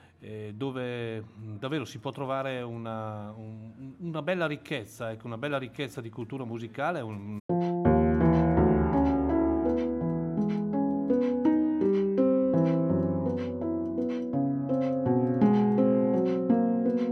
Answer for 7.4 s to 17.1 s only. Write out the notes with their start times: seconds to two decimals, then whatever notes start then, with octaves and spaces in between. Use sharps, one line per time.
7.49 F3
7.85 D#2
8.20 E3
8.57 D2
8.93 C#4
9.29 E4
9.65 B3
10.01 E3
10.37 G#3
10.73 C#4
11.10 B3
11.45 D#4
11.81 G3
12.18 C4
12.53 E3
12.89 F#2
13.26 B3
13.61 E4
13.98 B3
14.33 C#3
14.69 C4
15.06 B2
15.41 G#3
15.78 C4
16.14 F#3
16.50 A#3
16.85 B3